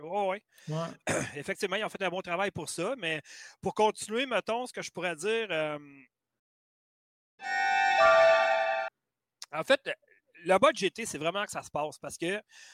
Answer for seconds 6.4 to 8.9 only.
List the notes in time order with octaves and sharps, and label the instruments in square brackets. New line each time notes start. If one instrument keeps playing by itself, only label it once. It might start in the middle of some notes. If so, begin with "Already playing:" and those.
[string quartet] F#5 A#6 [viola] G5 A5
[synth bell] E5 D6 F6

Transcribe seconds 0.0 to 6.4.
Ouais, ouais. Ouais. Effectivement, ils ont fait un bon travail pour ça. Mais pour continuer, mettons, ce que je pourrais dire, euh,